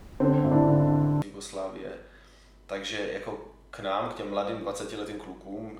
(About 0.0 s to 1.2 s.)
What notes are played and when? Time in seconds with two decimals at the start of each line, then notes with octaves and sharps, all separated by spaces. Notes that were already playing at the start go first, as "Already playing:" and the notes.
0.20 D3 C4
0.44 G#1
0.51 D4 E4
0.67 D3